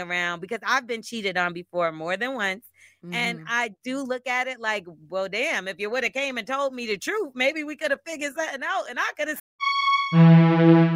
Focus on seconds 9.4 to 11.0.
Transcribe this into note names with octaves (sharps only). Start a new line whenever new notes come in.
C#6
E3